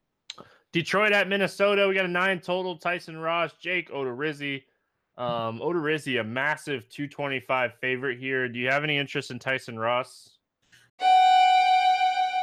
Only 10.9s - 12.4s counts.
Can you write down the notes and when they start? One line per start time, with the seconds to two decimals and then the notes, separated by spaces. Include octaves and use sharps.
11.00 F#5 G5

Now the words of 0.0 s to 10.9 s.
Detroit at Minnesota. We got a nine total. Tyson Ross, Jake Odorizzi. Um, Odorizzi, a massive 225 favorite here. Do you have any interest in Tyson Ross?